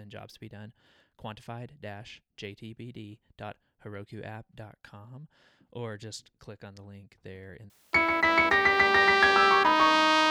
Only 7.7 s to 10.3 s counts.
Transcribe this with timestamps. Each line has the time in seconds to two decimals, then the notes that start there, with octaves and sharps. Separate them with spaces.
7.94 E4 C#7
8.08 C#7
8.23 E4 B6
8.38 C#7
8.51 G4 A#6
8.65 B6
8.80 B6
8.94 A#6
9.08 B6
9.23 G#6
9.36 E6
9.51 C#6
9.65 D#4 B5
9.80 C#6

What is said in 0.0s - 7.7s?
in jobs to be done, quantified JTBD.herokuapp.com, or just click on the link there in